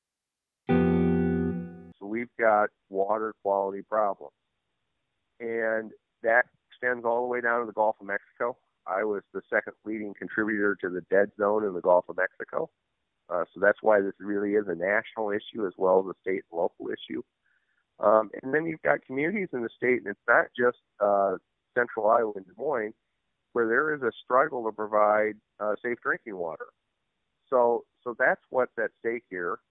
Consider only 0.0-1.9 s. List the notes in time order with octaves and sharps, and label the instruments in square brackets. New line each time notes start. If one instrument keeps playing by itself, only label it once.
[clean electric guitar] F2 F3 B3 G4